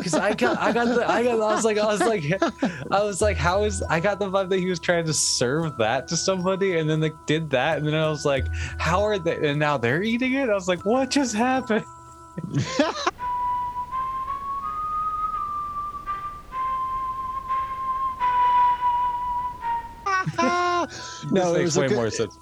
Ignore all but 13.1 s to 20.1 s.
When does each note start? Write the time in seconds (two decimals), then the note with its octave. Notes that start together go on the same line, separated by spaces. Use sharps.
13.19 B5
13.91 C6
14.27 C#6
14.62 D#6
15.33 D#6
15.37 D6
16.05 D6
16.53 C6
17.48 C6
18.19 B5
19.62 A#5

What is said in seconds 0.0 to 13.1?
Because I got, I got, the, I got, I was like, I was like, I was like, how is? I got the vibe that he was trying to serve that to somebody, and then they did that, and then I was like, how are they? And now they're eating it. I was like, what just happened?